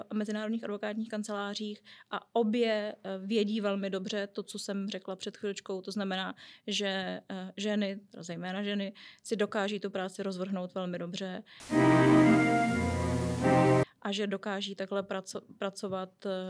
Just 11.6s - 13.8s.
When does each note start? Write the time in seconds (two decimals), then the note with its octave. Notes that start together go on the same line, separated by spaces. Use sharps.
11.72 C3 F3 A#3 D#4 E4 G4
12.23 A#3 F5
12.68 F2 B2
13.41 C3 F3 C4 D#4 G4